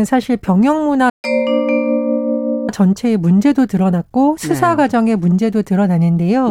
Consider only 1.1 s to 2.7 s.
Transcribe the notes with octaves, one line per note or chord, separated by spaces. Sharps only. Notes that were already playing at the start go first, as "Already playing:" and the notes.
A#3 C5 D5
D4
A#3